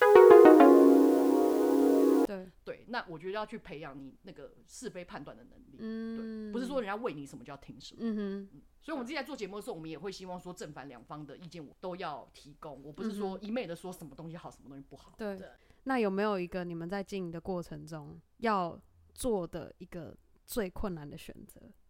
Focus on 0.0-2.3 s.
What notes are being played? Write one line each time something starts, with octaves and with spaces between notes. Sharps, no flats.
G#4 B4
F#4 A#4
F4 G#4
D#4 F#4
C#4 F4